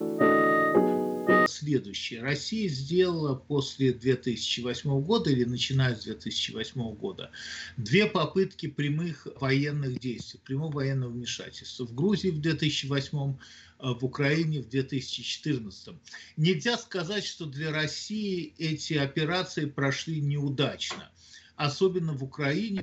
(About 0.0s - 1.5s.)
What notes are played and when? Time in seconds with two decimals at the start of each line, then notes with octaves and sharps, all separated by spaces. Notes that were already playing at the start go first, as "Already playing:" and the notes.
Already playing: E3 A3 D4 F#4 A4
0.20 E3 A3 D4 F#4 A4 D#5
0.74 F#3 B3 D#4 G#4
1.28 F#3 B3 D#4 G#4 D#5